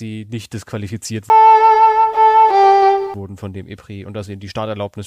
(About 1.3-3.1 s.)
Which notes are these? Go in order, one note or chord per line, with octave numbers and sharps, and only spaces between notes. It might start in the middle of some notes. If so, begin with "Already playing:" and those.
Already playing: A4
A4
G4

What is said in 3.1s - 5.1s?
wurden von dem EPRI und dass ihnen die Starterlaubnis